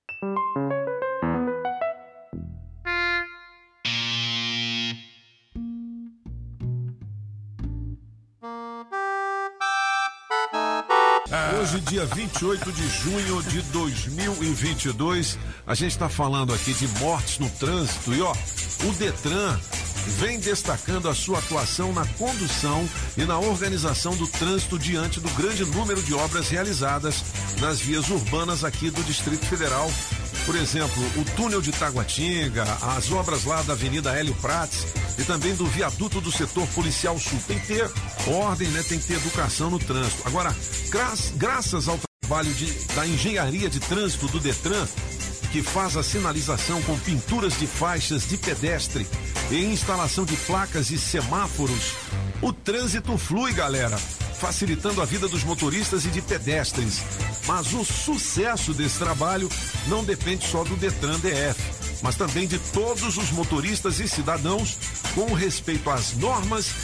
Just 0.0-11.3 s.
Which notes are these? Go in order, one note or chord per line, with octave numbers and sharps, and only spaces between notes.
E7
G3
C6
C#3
C#5
B4
C5
E2
B3
B4
F#5
E5
E1
F4
A#2
A#3
A#1
B2 G#3
G#2
A1 D4
A#3
G4
G5 D6 E6
A4 F#5 B5
A3 D#4 G#5 E6
F#4 G4 A4 B4 A#5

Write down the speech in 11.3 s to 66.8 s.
Hoje, dia 28 de junho de 2022, a gente está falando aqui de mortes no trânsito e, ó, o Detran vem destacando a sua atuação na condução e na organização do trânsito diante do grande número de obras realizadas nas vias urbanas aqui do Distrito Federal. Por exemplo, o túnel de Taguatinga, as obras lá da Avenida Hélio Prates e também do viaduto do setor policial sul. Tem que ter ordem, né? Tem que ter educação no trânsito. Agora, gra- graças ao trabalho de- da engenharia de trânsito do Detran, que faz a sinalização com pinturas de faixas de pedestre e instalação de placas e semáforos, O trânsito flui, galera, facilitando a vida dos motoristas e de pedestres. Mas o sucesso desse trabalho não depende só do Detran DF, mas também de todos os motoristas e cidadãos com respeito às normas